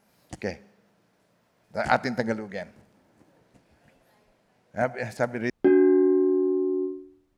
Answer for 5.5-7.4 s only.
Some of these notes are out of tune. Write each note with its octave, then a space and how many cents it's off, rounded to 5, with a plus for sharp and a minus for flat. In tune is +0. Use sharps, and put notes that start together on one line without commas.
D4 -30 F#4 +5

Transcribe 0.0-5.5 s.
Okay. Ating Tagalugin. Sabi,